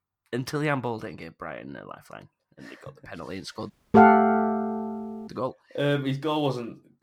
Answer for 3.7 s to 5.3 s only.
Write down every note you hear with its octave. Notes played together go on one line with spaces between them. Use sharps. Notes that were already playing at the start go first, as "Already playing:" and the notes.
A3 G4 A4 F5 F#5